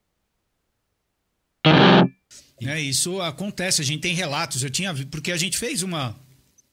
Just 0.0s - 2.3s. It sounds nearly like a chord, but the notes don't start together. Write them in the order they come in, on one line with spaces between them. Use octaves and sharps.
D#3 F2 C3 G3 F3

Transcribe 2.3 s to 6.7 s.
E... Né? Isso acontece, a gente tem relatos. Eu tinha porque a gente fez uma